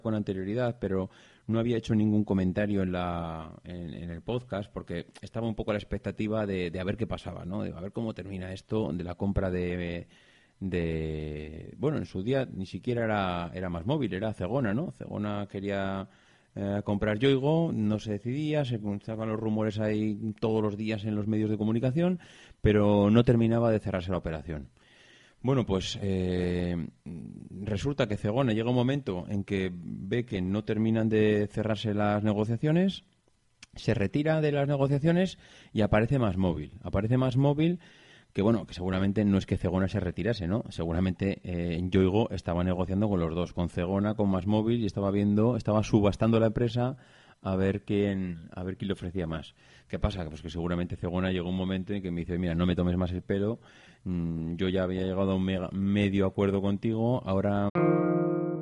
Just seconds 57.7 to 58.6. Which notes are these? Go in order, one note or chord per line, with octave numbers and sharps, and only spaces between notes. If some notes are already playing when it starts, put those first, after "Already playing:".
D#3 F3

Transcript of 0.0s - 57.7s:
con anterioridad, pero no había hecho ningún comentario en, la, en, en el podcast porque estaba un poco a la expectativa de, de a ver qué pasaba, ¿no? De a ver cómo termina esto de la compra de, de bueno, en su día ni siquiera era, era más móvil, era Cegona, ¿no? Cegona quería eh, comprar Yoigo, no se decidía, se estaban los rumores ahí todos los días en los medios de comunicación, pero no terminaba de cerrarse la operación. Bueno, pues eh, resulta que Cegona llega un momento en que ve que no terminan de cerrarse las negociaciones, se retira de las negociaciones y aparece más móvil. Aparece más móvil que bueno, que seguramente no es que Cegona se retirase, ¿no? Seguramente eh, Yoigo estaba negociando con los dos, con Cegona, con más móvil y estaba viendo, estaba subastando la empresa a ver quién a ver quién le ofrecía más. ¿Qué pasa? Pues que seguramente Cegona llegó un momento en que me dice, mira, no me tomes más el pelo, mm, yo ya había llegado a un mega- medio acuerdo contigo, ahora